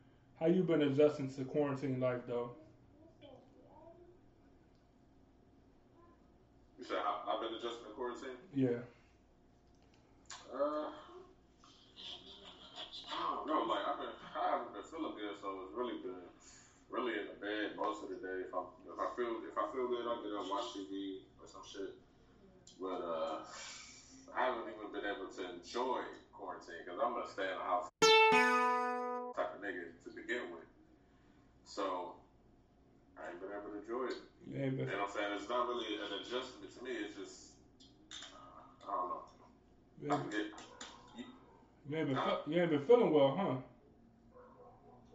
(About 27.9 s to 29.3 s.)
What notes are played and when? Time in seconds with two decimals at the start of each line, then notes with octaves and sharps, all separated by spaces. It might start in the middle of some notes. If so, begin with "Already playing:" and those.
28.02 A4
28.32 B3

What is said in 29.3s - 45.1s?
type of nigga to begin with. So I ain't been able to enjoy it. Ain't You know what I'm saying? It's not really an adjustment to me. It's just uh, I don't know. you ain't, you ain't been, fe- you ain't been feeling well, huh?